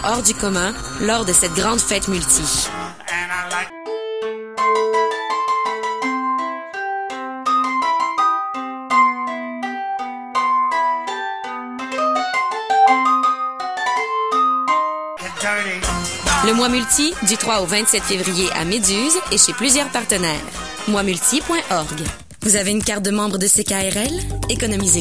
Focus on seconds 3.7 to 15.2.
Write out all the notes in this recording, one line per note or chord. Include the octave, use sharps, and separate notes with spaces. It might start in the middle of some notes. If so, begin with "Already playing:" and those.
Already playing: E4
A4
A3
A3 C6
B5
E4 B5
A5
A4 C6
C6
A3 B5
B5
C4 C6
E4
G4
C4
C4 D#6
C6
E4 B5
C6
G4 D#6
C4
B3 C6
E4
G4
B3
B3 C6
E4 B5
G4 A5
B3
C4 C5
C5
D#5
F#4 F#5
C6
A4 A5
G5
C4 C6
D#6
C4 D#6
F#4
A5
B5
A4 C6
C4 D#6
D#4 C6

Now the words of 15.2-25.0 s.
Le mois multi, du 3 au 27 février à Méduse et chez plusieurs partenaires. Moismulti.org. Vous avez une carte de membre de CKRL? Économisez